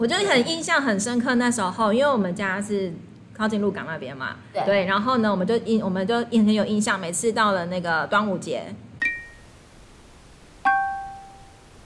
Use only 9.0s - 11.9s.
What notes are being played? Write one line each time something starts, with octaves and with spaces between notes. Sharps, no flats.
A#6 D7
G5 C#6 G6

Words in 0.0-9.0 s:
我觉得很印象很深刻，那时候因为我们家是靠近鹿港那边嘛，对然后呢，我们就印我们就印很有印象，每次到了那个端午节，